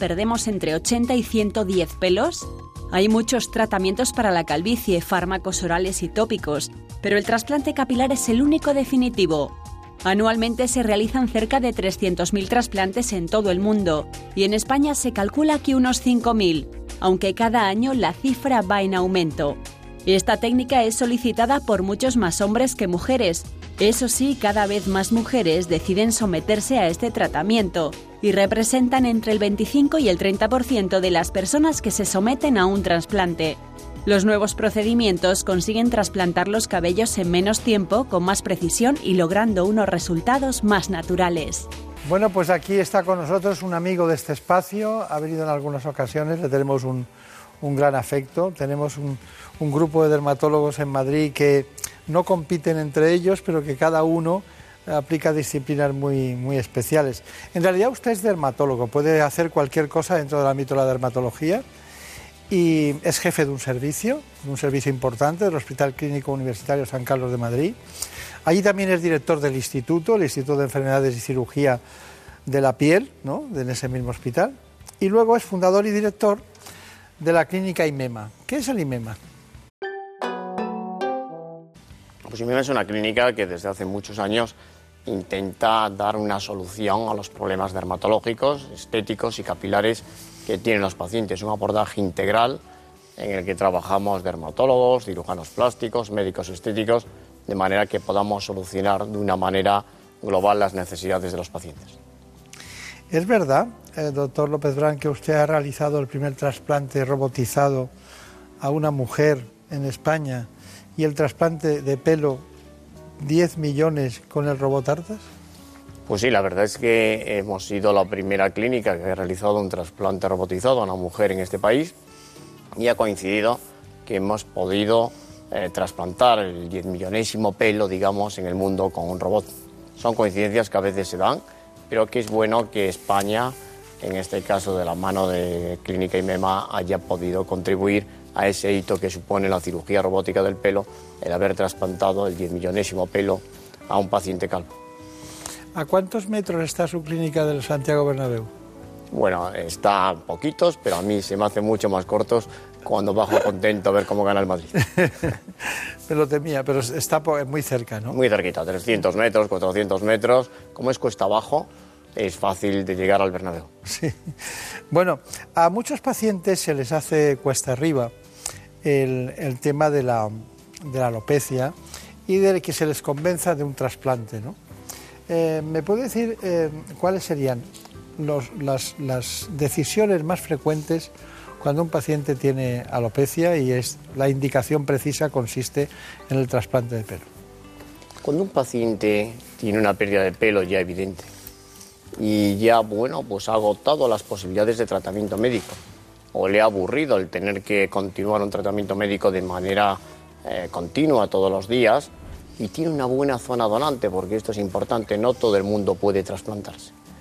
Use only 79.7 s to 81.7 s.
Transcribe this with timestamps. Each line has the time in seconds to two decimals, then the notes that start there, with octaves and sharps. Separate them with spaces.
79.82 G4 G5 A6
80.22 F#3 B3 G#4 B4
80.58 A3 A4 B4 E7
81.01 C4 G4
81.30 E3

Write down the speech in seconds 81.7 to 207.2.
Pues IMEMA es una clínica que desde hace muchos años intenta dar una solución a los problemas dermatológicos, estéticos y capilares que tienen los pacientes. Un abordaje integral en el que trabajamos dermatólogos, cirujanos plásticos, médicos estéticos, de manera que podamos solucionar de una manera global las necesidades de los pacientes. ¿Es verdad, eh, doctor López Brán, que usted ha realizado el primer trasplante robotizado a una mujer en España y el trasplante de pelo 10 millones con el robot Artas? Pues sí, la verdad es que hemos sido la primera clínica que ha realizado un trasplante robotizado a una mujer en este país y ha coincidido que hemos podido eh, trasplantar el 10 millonésimo pelo, digamos, en el mundo con un robot. Son coincidencias que a veces se dan, pero que es bueno que España, en este caso de la mano de Clínica IMEMA, haya podido contribuir a ese hito que supone la cirugía robótica del pelo, el haber trasplantado el 10 millonésimo pelo a un paciente calvo. ¿A cuántos metros está su clínica del Santiago Bernabéu? Bueno, está poquitos, pero a mí se me hace mucho más cortos cuando bajo contento a ver cómo gana el Madrid. me lo temía, pero está muy cerca, ¿no? Muy cerquita, 300 metros, 400 metros. Como es cuesta abajo, es fácil de llegar al Bernabéu. Sí. Bueno, a muchos pacientes se les hace cuesta arriba el, tema de la, alopecia y de que se les convenza de un trasplante, ¿no? Eh, ¿Me puede decir eh, cuáles serían las, decisiones más frecuentes cuando un paciente tiene alopecia y es, la indicación precisa consiste en el trasplante de pelo. Cuando un paciente tiene una pérdida de pelo ya evidente y ya, bueno, pues ha agotado las posibilidades de tratamiento médico o le ha aburrido el tener que continuar un tratamiento médico de manera eh, continua todos los días y tiene una buena zona donante, porque esto es importante, no todo el mundo puede trasplantarse